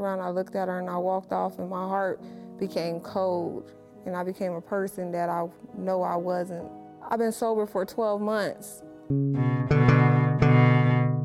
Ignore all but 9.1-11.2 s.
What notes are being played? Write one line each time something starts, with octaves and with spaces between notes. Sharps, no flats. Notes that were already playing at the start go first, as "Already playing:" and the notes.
Already playing: C#3
B2
B2 D3
D3
B2 D3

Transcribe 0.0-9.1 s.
around, I looked at her and I walked off and my heart became cold and I became a person that I know I wasn't. I've been sober for 12 months